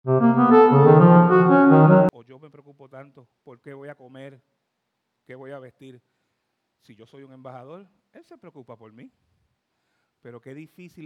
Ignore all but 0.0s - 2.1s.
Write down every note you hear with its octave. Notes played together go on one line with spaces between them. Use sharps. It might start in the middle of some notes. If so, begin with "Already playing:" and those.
C3
A#3
B3
A4
C#3
D#3
F3
F#4
C#4
D#3
F#3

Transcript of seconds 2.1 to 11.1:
o yo me preocupo tanto? ¿Por qué voy a comer? ¿Qué voy a vestir? Si yo soy un embajador, él se preocupa por mí. Pero qué difícil